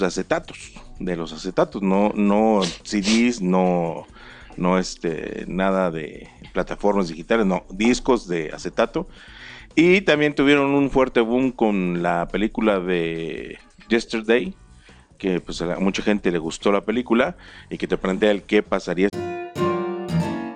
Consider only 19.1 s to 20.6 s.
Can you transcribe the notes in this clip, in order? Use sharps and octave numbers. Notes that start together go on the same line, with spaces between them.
F4 B4
F#3 G3 F4 F#4 A#4 D5
E2 A#3 A#4 D5
A#3 C#4 E4 A5